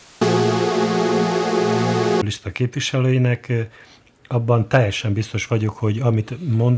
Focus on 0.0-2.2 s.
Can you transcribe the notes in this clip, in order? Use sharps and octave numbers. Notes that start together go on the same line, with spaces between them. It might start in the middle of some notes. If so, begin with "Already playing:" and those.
A#2 F3 A3 F#4 G#4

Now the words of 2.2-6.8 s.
lista képviselőinek, abban teljesen biztos vagyok, hogy amit mond